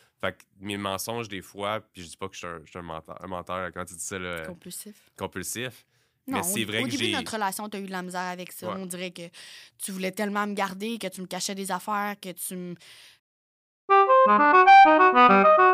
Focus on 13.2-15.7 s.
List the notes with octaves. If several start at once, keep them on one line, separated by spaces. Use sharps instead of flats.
G4
C5
G#3
D4
F#4
G5
D#4
F#4
B3
G3
D#5
F#4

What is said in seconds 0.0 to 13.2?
Fait que mes mensonges, des fois, puis je dis pas que je suis un, menteur, un, menteur, quand tu dis ça. Là, compulsif. Compulsif. mais c'est vrai au début de notre relation, tu as eu de la misère avec ça. On dirait que tu voulais tellement me garder, que tu me cachais des affaires, que tu,